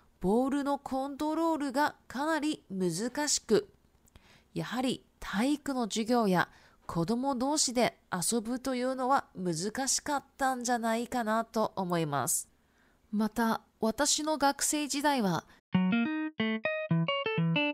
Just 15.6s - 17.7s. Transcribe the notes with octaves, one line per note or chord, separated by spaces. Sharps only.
F#3
A#3
D#4
A3
D#5
E3
C#5
A4
E3
D4